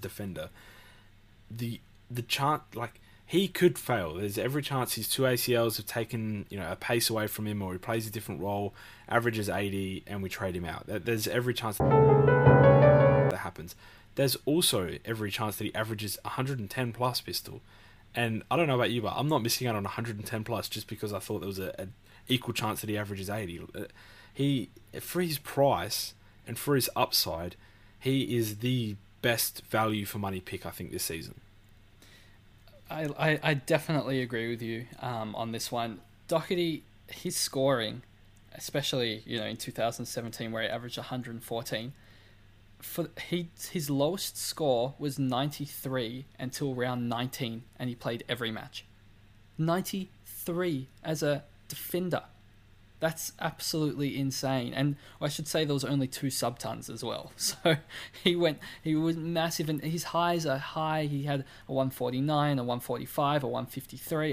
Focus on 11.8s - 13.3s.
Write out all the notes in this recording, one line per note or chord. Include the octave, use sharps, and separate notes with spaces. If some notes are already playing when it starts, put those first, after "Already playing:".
Already playing: E1 D#2 C#3
A4
G#4
B4
E1 D#2 C#3 B4
C#5
D5
C#5